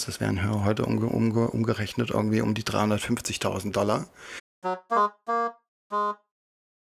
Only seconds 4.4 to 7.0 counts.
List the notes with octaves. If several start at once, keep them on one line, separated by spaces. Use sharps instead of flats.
F#3
A#3
G#3
A#3
G#3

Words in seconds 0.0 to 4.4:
Das wären heute umge umge umgerechnet irgendwie um die 350.000 Dollar.